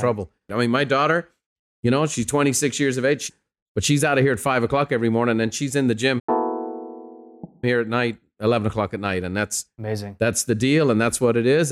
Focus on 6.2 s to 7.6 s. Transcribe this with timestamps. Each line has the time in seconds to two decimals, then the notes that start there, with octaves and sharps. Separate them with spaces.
6.28 A#3 B3 E4 F#4 A4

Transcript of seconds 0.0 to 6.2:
trouble. I mean, my daughter, you know, she's 26 years of age, but she's out of here at five o'clock every morning and she's in the gym